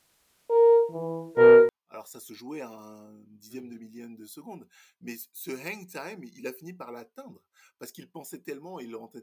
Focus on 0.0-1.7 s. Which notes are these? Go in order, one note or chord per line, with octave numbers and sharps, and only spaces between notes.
A#4
E3
B2 A#4